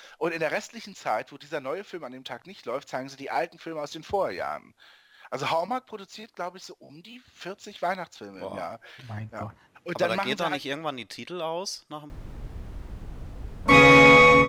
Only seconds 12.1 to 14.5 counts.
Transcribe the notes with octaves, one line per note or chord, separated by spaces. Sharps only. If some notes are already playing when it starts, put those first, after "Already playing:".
D#2 C#3 C#4 B4 C#6 D#6